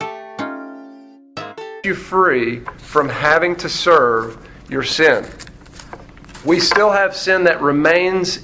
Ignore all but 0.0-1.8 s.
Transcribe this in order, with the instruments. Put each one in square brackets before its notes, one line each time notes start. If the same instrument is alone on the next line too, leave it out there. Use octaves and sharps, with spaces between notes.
[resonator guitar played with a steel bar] A3 G4 [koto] A4
[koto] C#4 D#4 F4
[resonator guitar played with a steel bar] G#2 G#3 A#3 [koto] E5
[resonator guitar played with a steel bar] G4 A4